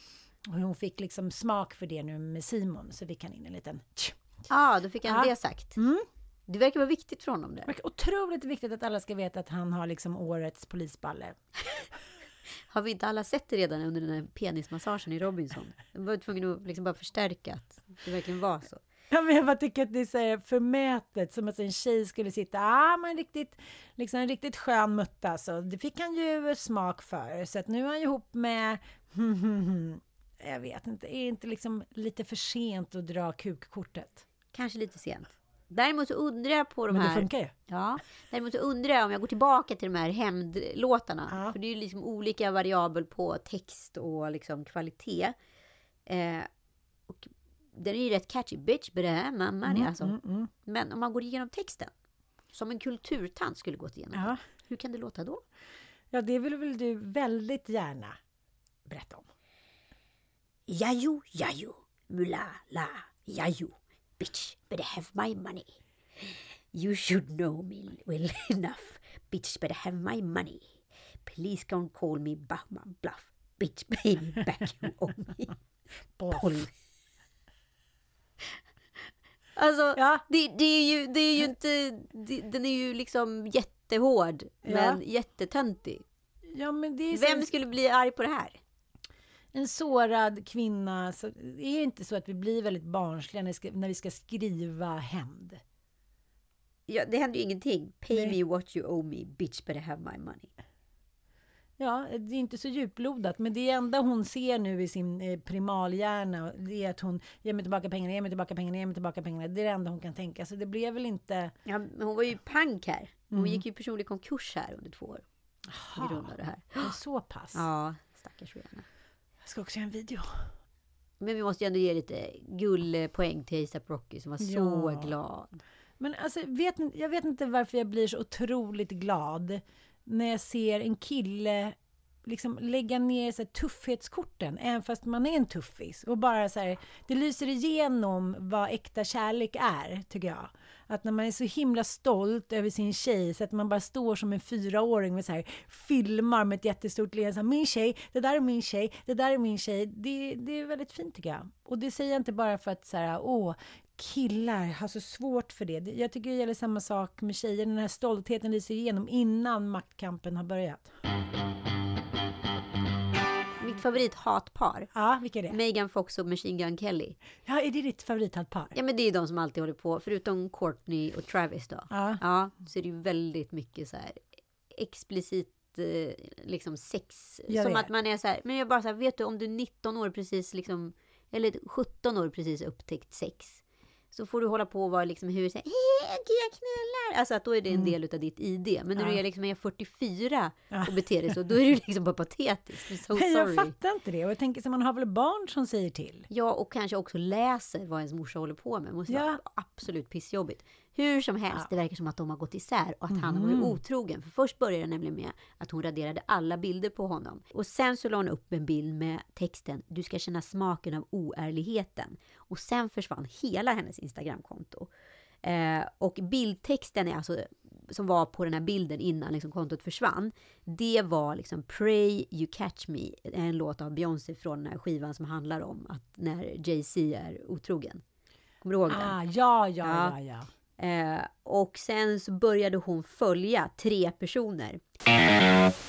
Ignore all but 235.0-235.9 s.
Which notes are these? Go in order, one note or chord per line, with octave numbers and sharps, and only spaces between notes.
A#2
E2
G#2
F#2